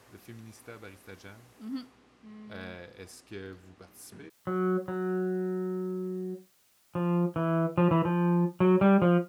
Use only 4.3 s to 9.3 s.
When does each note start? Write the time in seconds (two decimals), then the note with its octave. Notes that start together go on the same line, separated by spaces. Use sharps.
4.47 F#3
4.88 F#3
6.95 F3
7.36 E3
7.78 F3
7.91 E3
8.05 F3
8.60 F#3
8.81 G3
9.02 F3